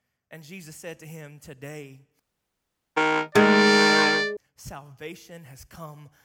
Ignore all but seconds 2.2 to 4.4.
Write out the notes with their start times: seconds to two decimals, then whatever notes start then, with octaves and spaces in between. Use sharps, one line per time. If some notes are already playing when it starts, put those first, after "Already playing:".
2.96 D#3
3.35 D#3 G#3 D5